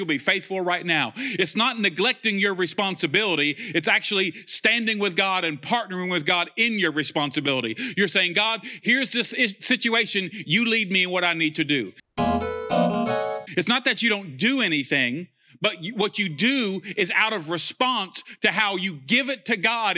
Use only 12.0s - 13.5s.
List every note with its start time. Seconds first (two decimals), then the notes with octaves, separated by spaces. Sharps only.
12.18 E2 G#3 A#3 F4 G#5 B5
12.41 A4 B4
12.70 D#3 F3 A#3 B3 D4 D#4
12.90 G#3 A#3
13.06 A4 C#5 D#5 F#5 G#5 A#5